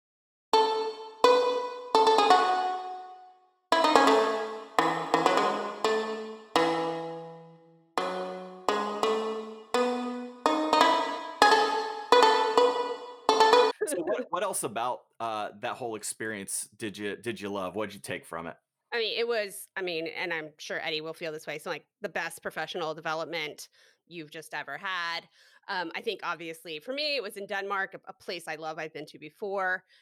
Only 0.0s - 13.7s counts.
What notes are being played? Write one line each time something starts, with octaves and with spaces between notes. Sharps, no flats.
A4
B4
A4
A4
G#4
F#4
E4
D#4
C#4
A3
E3
E3
F#3
G#3
A3
E3
F#3
G#3
A3
B3
D#4
D#4
E4
G#4
A4
B4
A4
B4
A4
A4
B4